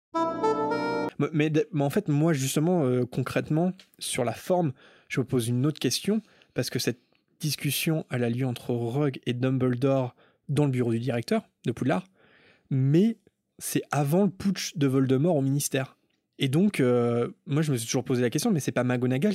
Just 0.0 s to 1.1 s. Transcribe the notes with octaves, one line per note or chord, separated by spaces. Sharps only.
C2 B2 F#3 A#3 D4 E4
A4
A#4